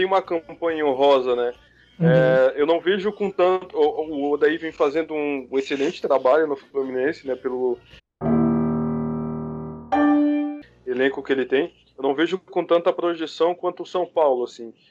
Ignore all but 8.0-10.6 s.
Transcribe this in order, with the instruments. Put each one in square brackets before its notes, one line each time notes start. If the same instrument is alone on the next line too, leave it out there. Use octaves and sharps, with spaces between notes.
[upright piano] D#1 E4
D4 D5 G5